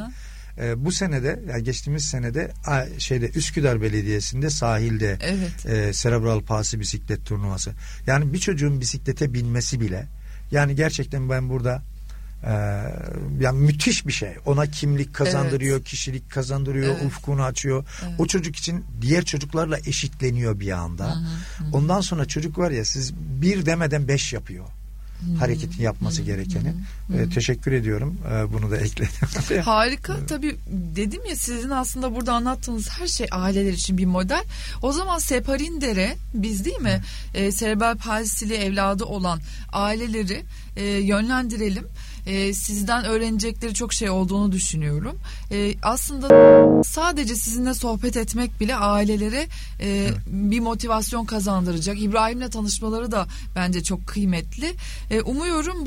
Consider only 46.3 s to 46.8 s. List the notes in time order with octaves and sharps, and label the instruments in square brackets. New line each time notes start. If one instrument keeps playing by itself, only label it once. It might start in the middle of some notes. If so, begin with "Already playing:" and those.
Already playing: [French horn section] G#2 D#3 A#3 A#4 C#5